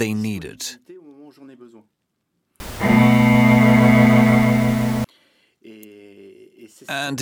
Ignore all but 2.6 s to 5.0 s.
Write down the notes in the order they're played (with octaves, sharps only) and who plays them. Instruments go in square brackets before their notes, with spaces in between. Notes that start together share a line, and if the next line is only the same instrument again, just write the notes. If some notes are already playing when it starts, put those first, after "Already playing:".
[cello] B2 A3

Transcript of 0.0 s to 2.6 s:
they need it.